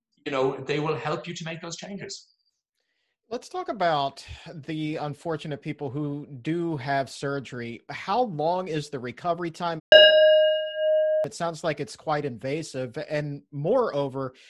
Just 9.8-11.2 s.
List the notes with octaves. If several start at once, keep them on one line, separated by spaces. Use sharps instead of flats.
D#5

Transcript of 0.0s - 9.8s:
you know, they will help you to make those changes. Let's talk about the unfortunate people who do have surgery. How long is the recovery time?